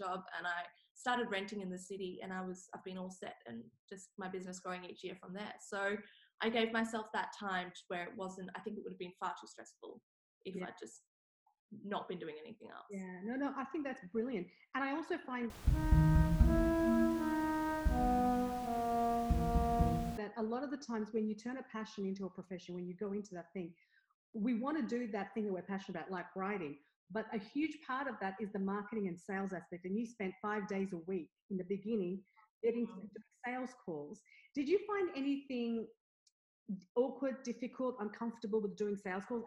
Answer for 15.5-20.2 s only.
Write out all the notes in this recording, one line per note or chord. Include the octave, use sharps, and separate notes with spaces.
C#3 D#4
D#3
E3
A#3 E4
D#4
G3 B3
A#3
E3 A#3
G3
E3